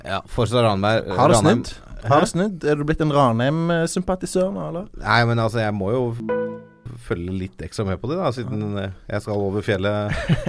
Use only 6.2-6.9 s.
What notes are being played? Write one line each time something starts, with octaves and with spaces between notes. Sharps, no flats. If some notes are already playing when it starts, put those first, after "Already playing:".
Already playing: A2 E3 A3
B4